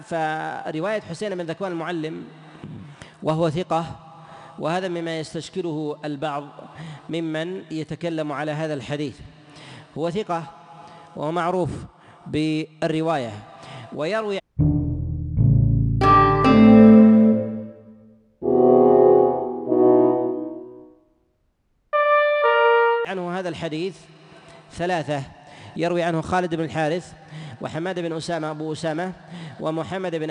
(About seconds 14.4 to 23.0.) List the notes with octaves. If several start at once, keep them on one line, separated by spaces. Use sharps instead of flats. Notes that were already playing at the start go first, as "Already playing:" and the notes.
E1 D#3 D4
A1 C#3
D3 G4
A2 C4 A4 C5 D5
E2 C3 E3 B3 F#4 G#4
B2 D#4 E4 F#4
D5
A#4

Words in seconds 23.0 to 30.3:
عنه هذا الحديث ثلاثة. يروي عنه خالد بن الحارث وحماد بن أسامة أبو أسامة ومحمد بن